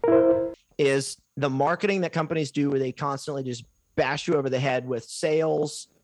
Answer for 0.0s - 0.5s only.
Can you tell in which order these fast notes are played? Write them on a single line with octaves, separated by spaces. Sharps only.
A#4 E4 C5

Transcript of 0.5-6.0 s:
is the marketing that companies do where they constantly just bash you over the head with sales,